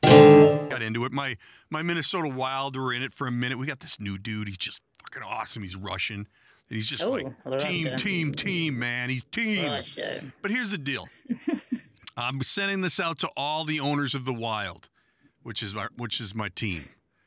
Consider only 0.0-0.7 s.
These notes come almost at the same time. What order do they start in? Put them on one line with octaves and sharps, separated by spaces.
D#3 G#2 D3